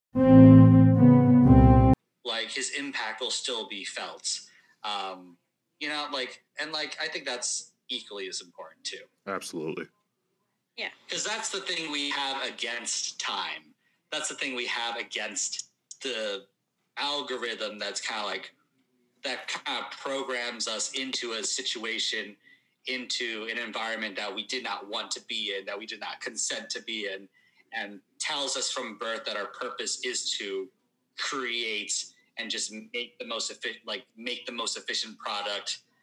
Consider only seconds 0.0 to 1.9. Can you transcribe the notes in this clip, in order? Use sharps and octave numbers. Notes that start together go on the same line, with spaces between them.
A1 C4
C#3 B3
C2 A#2 C4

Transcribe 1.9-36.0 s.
like his impact will still be felt. Um, you know, like and like I think that's equally as important too absolutely. Because that's the thing we have against time. That's the thing we have against the algorithm that's kind of like that kind of programs us into a situation, into an environment that we did not want to be in, that we did not consent to be in, and tells us from birth that our purpose is to create and just make the most efficient, like make the most efficient product,